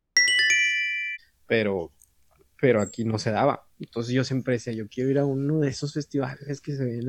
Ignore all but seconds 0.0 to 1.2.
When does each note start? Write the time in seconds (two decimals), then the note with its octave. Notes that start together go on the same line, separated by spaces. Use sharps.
0.17 B6
0.28 F#7
0.39 A6
0.50 D7